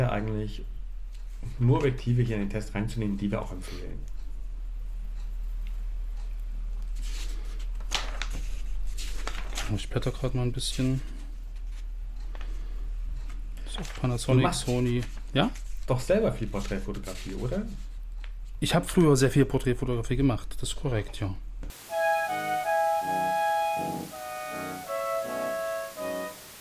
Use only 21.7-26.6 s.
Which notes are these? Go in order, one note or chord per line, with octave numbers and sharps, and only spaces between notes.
E5 G#5
G#2 D#3 G#3 D#5 F#5
E5 G#5
F#2 D#3 F#3 E5 G#5
F#1 E2 D#3 F#3 B3
D#5 F#5
F#2 D#3 A3 C#4
C#5 E5
B1 B2 A3 C#4 C#5 E5
G#2 F#3 C#4 B4 D#5